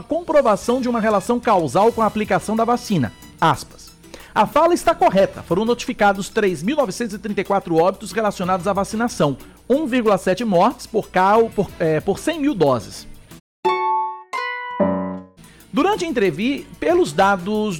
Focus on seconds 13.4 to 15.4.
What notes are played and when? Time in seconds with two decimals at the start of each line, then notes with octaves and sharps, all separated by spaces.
13.65 F#4 A5 C#6
14.33 B4 B5 C6
14.80 F#2 D5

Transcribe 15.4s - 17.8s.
Durante a entrevista, pelos dados